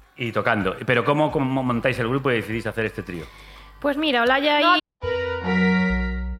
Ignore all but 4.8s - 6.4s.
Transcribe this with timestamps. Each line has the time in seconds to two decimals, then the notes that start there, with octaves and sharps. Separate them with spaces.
5.03 F2 A#4 B4
5.44 F#3 A#4 B6
5.89 B1